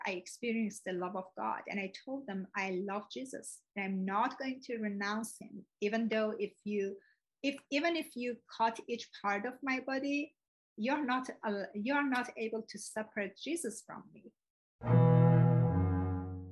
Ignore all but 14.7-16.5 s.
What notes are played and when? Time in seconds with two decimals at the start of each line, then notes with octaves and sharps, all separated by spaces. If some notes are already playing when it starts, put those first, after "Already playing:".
14.82 B2 E3
15.67 F#2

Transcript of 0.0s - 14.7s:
I experienced the love of God, and I told them I love Jesus. And I'm not going to renounce Him, even though if you, if even if you cut each part of my body, you're not uh, you're not able to separate Jesus from me.